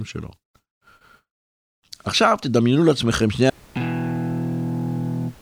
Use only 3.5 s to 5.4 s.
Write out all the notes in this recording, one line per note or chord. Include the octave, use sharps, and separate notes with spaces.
B2 E3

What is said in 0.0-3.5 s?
שלו. עכשיו תדמיינו לעצמכם שני